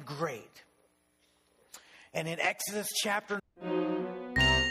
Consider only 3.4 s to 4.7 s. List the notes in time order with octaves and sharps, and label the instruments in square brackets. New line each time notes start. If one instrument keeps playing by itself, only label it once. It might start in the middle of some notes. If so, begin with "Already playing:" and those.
[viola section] F3 F#3 D#4
B3
[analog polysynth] C2 C3 A#5 [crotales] A#6 F7